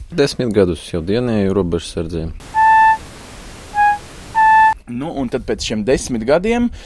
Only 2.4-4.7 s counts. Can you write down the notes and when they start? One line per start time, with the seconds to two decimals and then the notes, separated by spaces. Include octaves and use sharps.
2.56 A5
3.76 G#5
4.37 A5